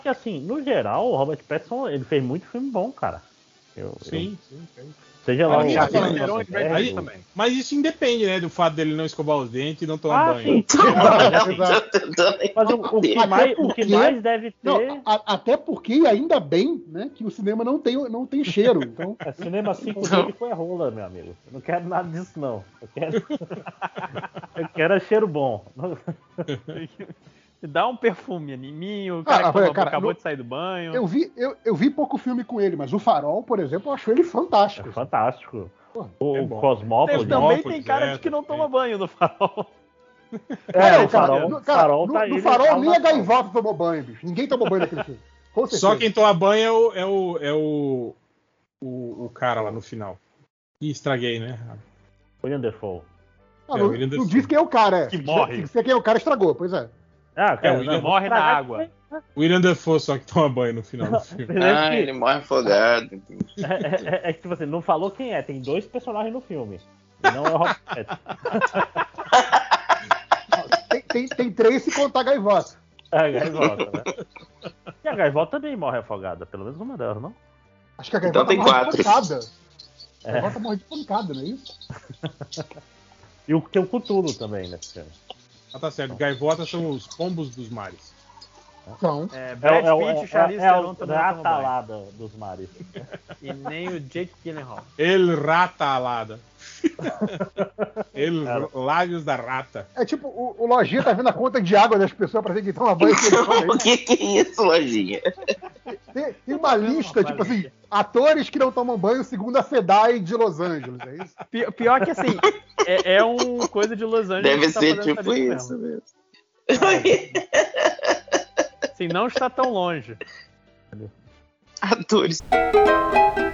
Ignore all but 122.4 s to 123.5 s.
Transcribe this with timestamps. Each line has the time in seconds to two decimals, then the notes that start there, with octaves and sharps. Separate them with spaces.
122.52 E4 A#4 E5 F#5
122.73 G#4 G5
122.85 E4 C5 D#5
123.12 G4 D#5 E5 G#5
123.36 E4 G4